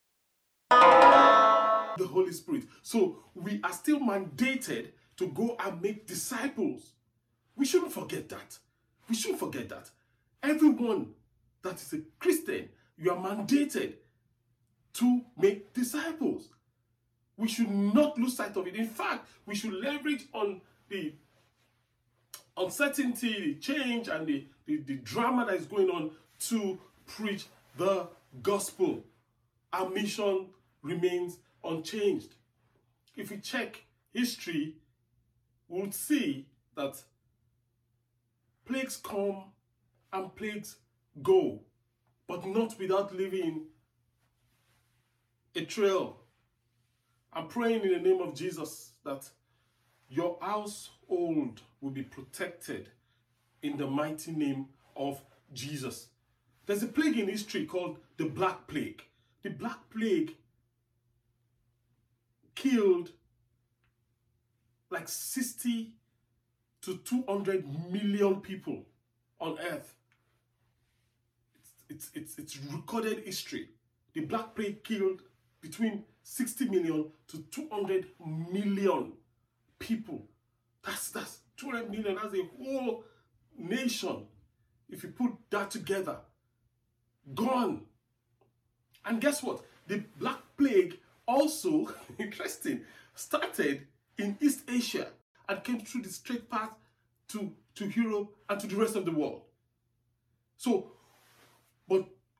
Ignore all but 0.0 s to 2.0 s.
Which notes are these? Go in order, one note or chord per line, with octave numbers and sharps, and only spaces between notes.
B3
F3
E3
C#3
A3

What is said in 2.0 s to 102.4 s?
the Holy Spirit. So we are still mandated to go and make disciples. We shouldn't forget that. We shouldn't forget that. Everyone that is a Christian, you are mandated to make disciples. We should not lose sight of it. In fact, we should leverage on the uncertainty, the change, and the, the, the drama that is going on to preach the gospel. Our mission remains unchanged. If we check history, we'll see that plagues come and plagues go, but not without leaving a trail I'm praying in the name of Jesus that your household will be protected in the mighty name of Jesus. There's a plague in history called the Black Plague. The Black Plague killed like 60 to 200 million people on earth. It's, it's, it's, it's recorded history. The Black Plague killed between 60 million to 200 million people. That's that's 200 million. That's a whole nation. If you put that together, gone. And guess what? The Black Plague also, interesting, started in East Asia and came through the straight path to, to Europe and to the rest of the world. So, but